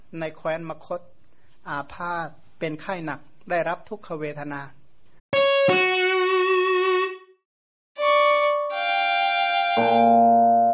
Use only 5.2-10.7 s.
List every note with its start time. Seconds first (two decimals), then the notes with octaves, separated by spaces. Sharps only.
5.34 C#5
5.69 F#4
7.98 D5 C#6
8.74 F5 G5
9.77 A#2 A5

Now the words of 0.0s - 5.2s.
ในแคว้นมคตอาพาธเป็นไข้หนักได้รับทุกขเวทนา